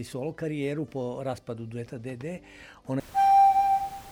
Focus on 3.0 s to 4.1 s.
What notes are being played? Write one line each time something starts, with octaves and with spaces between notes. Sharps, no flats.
G5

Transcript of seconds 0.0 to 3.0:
solo karijeru po raspadu dueta DD, ona